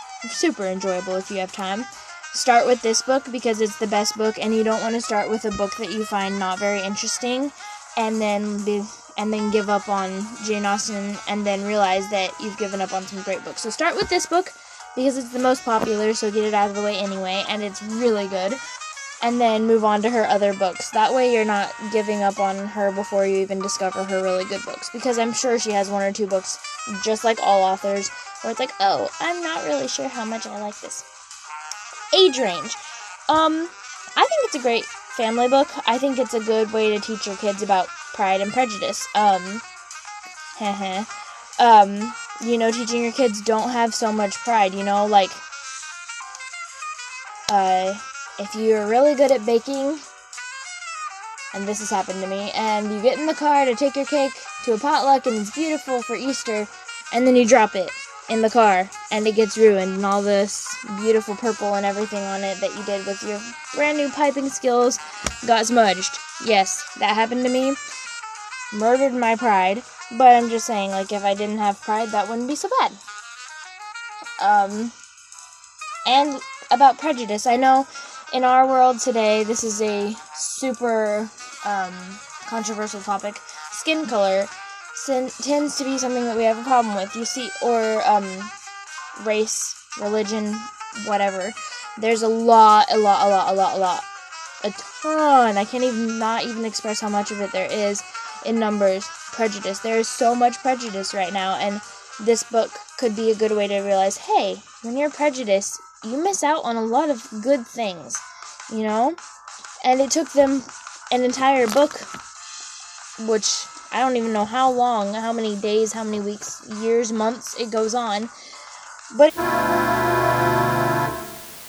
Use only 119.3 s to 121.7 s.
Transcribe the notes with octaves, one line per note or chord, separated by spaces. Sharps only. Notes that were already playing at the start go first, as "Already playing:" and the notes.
D2 B2 A3 E4 F4